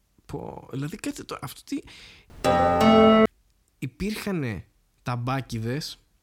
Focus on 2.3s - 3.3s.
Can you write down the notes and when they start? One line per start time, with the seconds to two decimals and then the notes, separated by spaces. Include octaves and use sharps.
2.44 F2
2.81 A3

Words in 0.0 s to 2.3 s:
Πω, δηλαδή κάτσε το, αυτό τι...